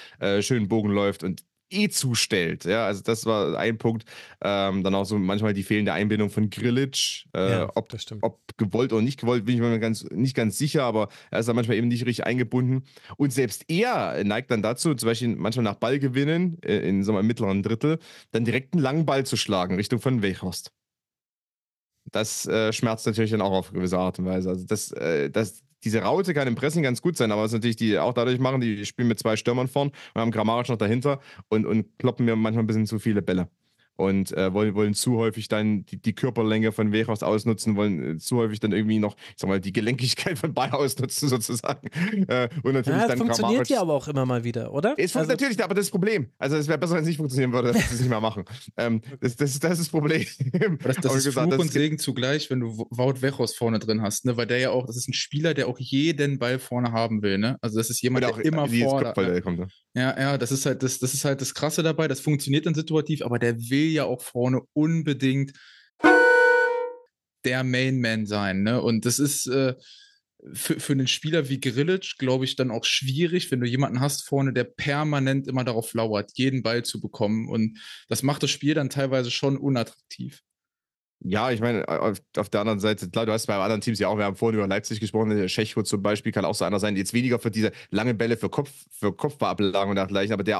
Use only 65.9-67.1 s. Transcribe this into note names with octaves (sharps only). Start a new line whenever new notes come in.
D#4 F4 F#4 A#4 B4 F#6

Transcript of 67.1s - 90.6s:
der Mainman sein. Ne? Und das ist äh, für, für einen Spieler wie Grillitsch, glaube ich, dann auch schwierig, wenn du jemanden hast vorne, der permanent immer darauf lauert, jeden Ball zu bekommen. Und das macht das Spiel dann teilweise schon unattraktiv. Ja, ich meine, auf, auf, der anderen Seite, klar, du hast bei anderen Teams ja auch, wir haben vorhin über Leipzig gesprochen, der Schecho zum Beispiel kann auch so einer sein, jetzt weniger für diese lange Bälle für Kopf, für Kopfballablagen und dergleichen, aber der